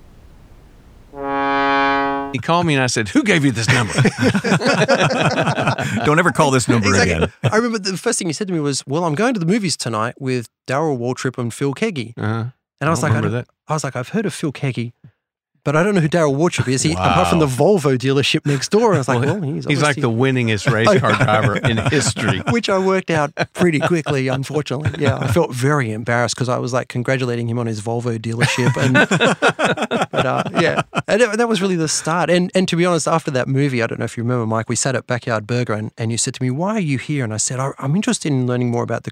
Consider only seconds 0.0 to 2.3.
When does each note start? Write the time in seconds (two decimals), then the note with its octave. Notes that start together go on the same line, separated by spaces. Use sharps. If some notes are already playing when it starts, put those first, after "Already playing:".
1.15 C#3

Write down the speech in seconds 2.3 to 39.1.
he called me and I said, Who gave you this number? Don't ever call this number Exactly. again. I remember the first thing he said to me was, "Well, I'm going to the movies tonight with Darrell Waltrip and Phil Keaggy." Uh-huh. And I was don't like, I, remember don't- that. I was like, I've heard of Phil Keaggy, but I don't know who Darrell Waltrip is. He apart from the Volvo dealership next door. And I was like, well, he's, He's like the winningest race car driver in history. which I worked out pretty quickly, unfortunately. Yeah, I felt very embarrassed because I was like congratulating him on his Volvo dealership, and but uh, yeah, and that, was really the start. And and to be honest, after that movie, I don't know if you remember, Mike, we sat at Backyard Burger, and, and you said to me, "Why are you here?" And I said, I, "I'm interested in learning more about the